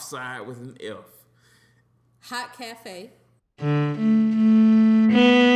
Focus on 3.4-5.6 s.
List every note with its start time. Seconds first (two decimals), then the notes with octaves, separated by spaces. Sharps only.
3.61 D3
3.99 A3
4.37 A3
5.12 B3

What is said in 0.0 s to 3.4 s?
side with an F. Hot cafe.